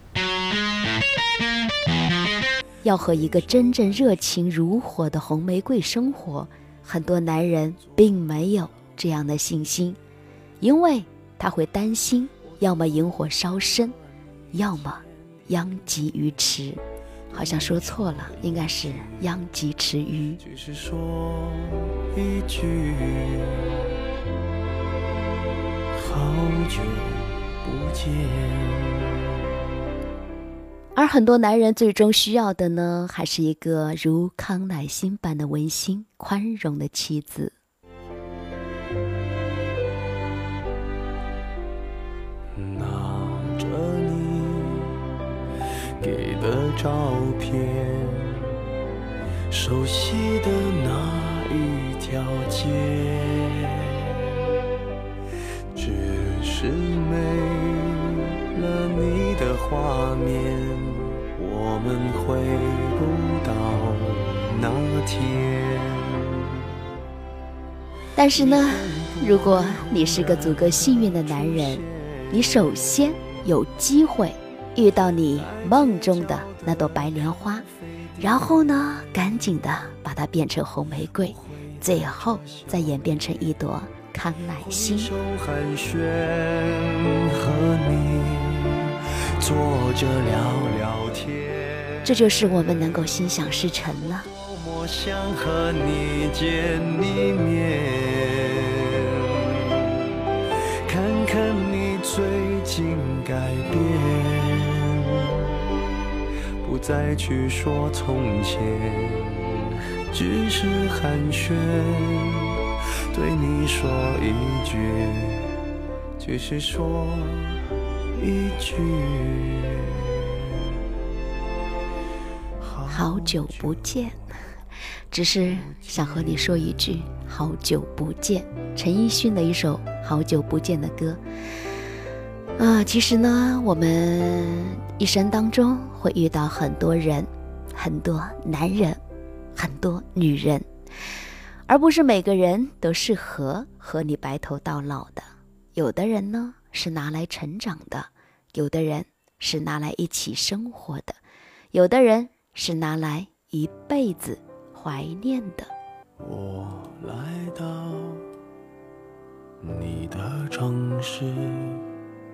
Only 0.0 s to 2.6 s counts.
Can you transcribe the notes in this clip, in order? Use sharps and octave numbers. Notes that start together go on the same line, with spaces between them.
F#3
G#3
A2
C#5
A#4
A#3
D5
E2
F3
G#3
C4